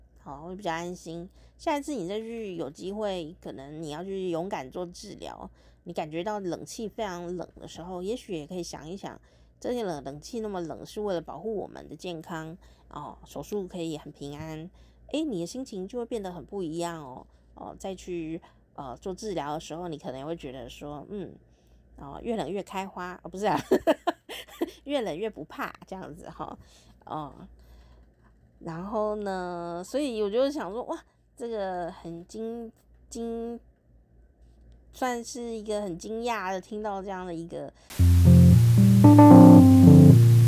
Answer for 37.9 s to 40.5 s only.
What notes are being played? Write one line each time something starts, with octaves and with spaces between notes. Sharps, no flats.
F2
C3 F3
A#2
G3
A2 D4
D4
F3 C4
G2
D3 F3
A#2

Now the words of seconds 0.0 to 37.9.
好，会比较安心。下一次你再去有机会，可能你要去勇敢做治疗，你感觉到冷气非常冷的时候，也许也可以想一想，这些冷冷气那么冷，是为了保护我们的健康哦。手术可以很平安，哎、你的心情就会变得很不一样哦。哦，再去呃做治疗的时候，你可能会觉得说，嗯。哦，越冷越开花哦，不是啊，越冷越不怕这样子哈，哦，然后呢，所以我就想说，哇，这个很惊惊，算是一个很惊讶的听到这样的一个